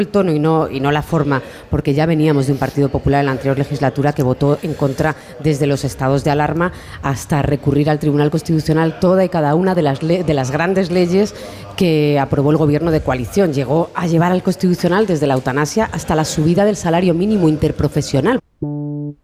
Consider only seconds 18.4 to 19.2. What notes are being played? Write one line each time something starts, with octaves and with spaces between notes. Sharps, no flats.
D3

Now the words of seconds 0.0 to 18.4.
el tono y no, y no la forma, porque ya veníamos de un Partido Popular en la anterior legislatura que votó en contra desde los estados de alarma hasta recurrir al Tribunal Constitucional toda y cada una de las, de las grandes leyes que aprobó el gobierno de coalición. Llegó a llevar al Constitucional desde la eutanasia hasta la subida del salario mínimo interprofesional,